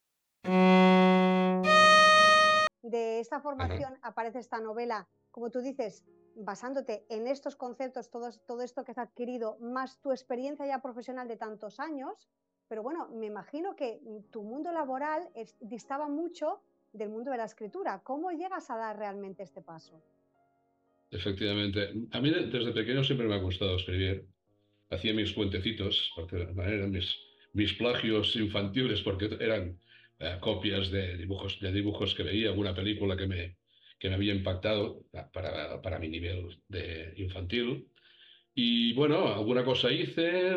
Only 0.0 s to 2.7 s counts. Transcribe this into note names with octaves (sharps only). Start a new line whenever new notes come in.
F#3
D#5